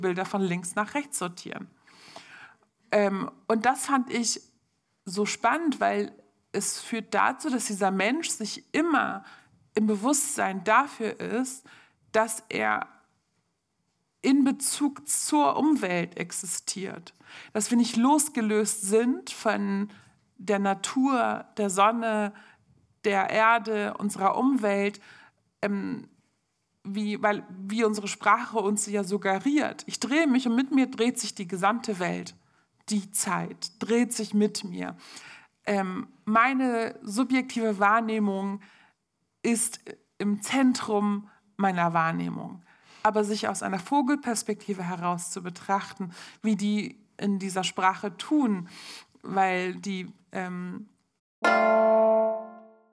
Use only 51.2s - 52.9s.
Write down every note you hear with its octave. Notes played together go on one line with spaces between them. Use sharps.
G3 A3 F4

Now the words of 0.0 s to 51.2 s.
Bilder von links nach rechts sortieren. Ähm, und das fand ich so spannend, weil es führt dazu, dass dieser Mensch sich immer im Bewusstsein dafür ist, dass er in Bezug zur Umwelt existiert. Dass wir nicht losgelöst sind von der Natur, der Sonne, der Erde, unserer Umwelt, ähm, wie, weil, wie unsere Sprache uns ja suggeriert. Ich drehe mich und mit mir dreht sich die gesamte Welt. Die Zeit dreht sich mit mir. Ähm, meine subjektive Wahrnehmung ist im Zentrum meiner Wahrnehmung. Aber sich aus einer Vogelperspektive heraus zu betrachten, wie die in dieser Sprache tun, weil die ähm,